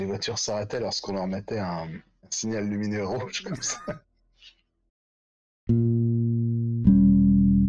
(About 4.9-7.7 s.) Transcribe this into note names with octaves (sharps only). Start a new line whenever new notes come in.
A#2
E1 G3 C#4